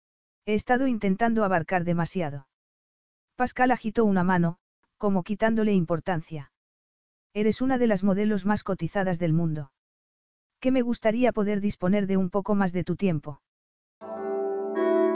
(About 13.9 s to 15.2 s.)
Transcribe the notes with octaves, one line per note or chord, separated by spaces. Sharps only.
A2 G3 A3
D4
E4 F#4